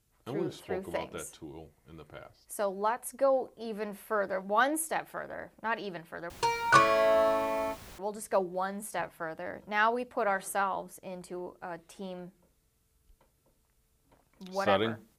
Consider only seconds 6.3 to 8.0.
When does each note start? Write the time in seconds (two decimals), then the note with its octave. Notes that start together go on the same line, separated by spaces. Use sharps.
6.43 A#4
6.73 A3 C#4 E4 C#6 D6 F#6